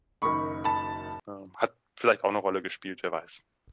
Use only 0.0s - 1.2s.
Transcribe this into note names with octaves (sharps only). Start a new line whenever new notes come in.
F#1 F#2 D#3 B5 C#6
A5 B5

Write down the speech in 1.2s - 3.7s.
hat vielleicht auch eine Rolle gespielt, wer weiß.